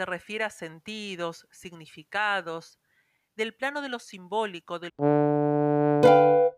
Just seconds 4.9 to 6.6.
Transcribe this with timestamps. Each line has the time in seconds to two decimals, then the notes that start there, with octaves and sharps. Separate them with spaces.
5.01 D3
6.03 B4 F5 G5